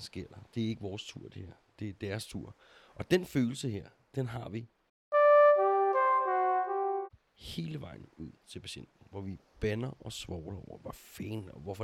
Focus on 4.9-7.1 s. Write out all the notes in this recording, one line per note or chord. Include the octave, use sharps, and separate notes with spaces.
D5
G4
C5
F#4
G4